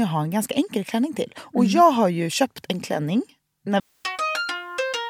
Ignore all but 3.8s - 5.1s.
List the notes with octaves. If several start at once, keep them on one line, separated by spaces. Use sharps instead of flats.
F#4
D#5
F6
F4
C5
A#4